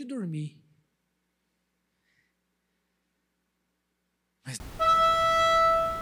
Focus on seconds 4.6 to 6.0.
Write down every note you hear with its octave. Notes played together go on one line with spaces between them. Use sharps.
E5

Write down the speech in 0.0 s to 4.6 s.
dormir. Mas